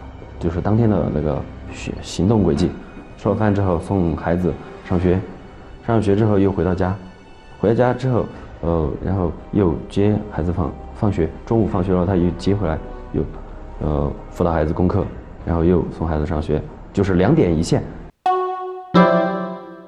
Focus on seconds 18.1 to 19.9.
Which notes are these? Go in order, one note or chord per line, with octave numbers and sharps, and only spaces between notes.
F#4
F3 F#3 E4 G4 C5 D5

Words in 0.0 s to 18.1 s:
就是当天的那个行行动轨迹。吃了饭之后送孩子上学，上学之后又回到家，回到家之后，呃，然后又接孩子放放学。中午放学了，他又接回来，又，呃，辅导孩子功课，然后又送孩子上学，就是两点一线。